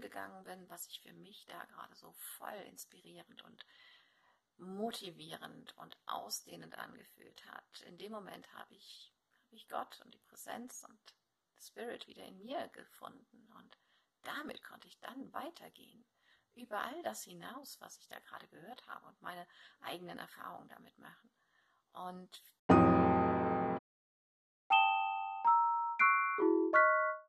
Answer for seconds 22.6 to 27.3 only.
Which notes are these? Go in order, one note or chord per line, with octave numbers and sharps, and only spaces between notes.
F1 F2 A2 F#3 D#6
G5 A5 D#6 E7 G7
A#5 E6
C#6 E6 F#6 C7 D7
E4 F#4 G#4
D#5 C#6 F6 F#6 B6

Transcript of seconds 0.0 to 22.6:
gegangen bin, was sich für mich da gerade so voll inspirierend und motivierend und ausdehnend angefühlt hat. In dem Moment habe ich, habe ich Gott und die Präsenz und Spirit wieder in mir gefunden und damit konnte ich dann weitergehen über all das hinaus, was ich da gerade gehört habe und meine eigenen Erfahrungen damit machen. Und